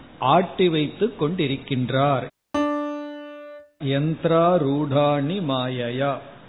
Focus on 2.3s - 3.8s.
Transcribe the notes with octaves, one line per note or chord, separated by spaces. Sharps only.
D4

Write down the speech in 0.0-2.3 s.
ஆட்டி வைத்து கொண்டிருக்கின்றார்.